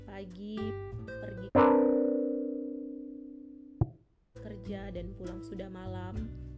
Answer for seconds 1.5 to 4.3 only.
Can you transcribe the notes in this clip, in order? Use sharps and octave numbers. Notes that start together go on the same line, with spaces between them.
C4 D4 A#4 B4 A5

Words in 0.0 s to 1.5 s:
pagi, pergi